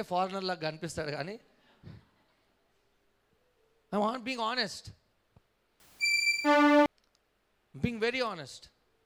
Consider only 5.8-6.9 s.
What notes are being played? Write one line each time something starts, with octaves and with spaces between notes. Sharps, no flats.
D7
D4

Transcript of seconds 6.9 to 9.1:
being very honest